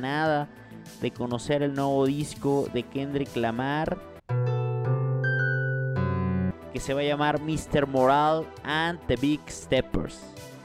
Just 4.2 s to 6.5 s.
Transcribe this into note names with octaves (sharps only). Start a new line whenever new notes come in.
B2
A4
C3
G6
F#6
F#2